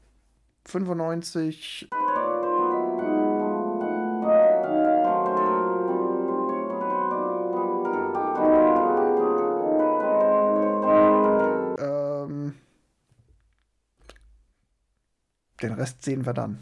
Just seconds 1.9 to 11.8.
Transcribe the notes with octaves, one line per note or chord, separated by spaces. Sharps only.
B4
C5
C#5
A#2 D5
C5
F#3 B3
E5
G#2 F#5
F3 A3
A2 F#5
F#3 A#3 C#4 D#5
E5
D#3 F5
F5
F#3 A3 C#4 C5
C5
A4
A#2 A#4
G3 C4
A2 C5
C#5
F#3 B3 C#5
B4
C5
A#2 D5
G3 B3
A#4
F#2 A4
G4
D#3 G3 B3 F#4
F#4
F4
C#3 F#4
G4
F3 A#3 C#4 G#4
A4
D#3
B4
G#3 C4 B4
C5
G#2
C#5
C5
D#3 G#3 C4 C5
B4
F#2 A#4
A4 A#4